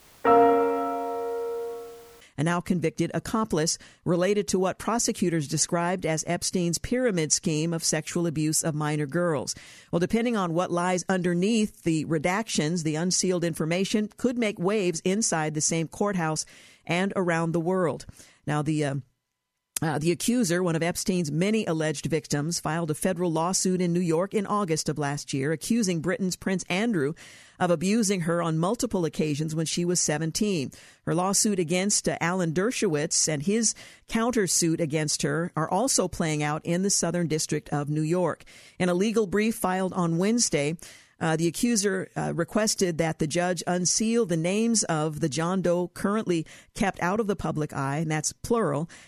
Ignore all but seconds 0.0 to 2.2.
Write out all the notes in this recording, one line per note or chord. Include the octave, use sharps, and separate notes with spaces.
C#4 A#4 F5 E6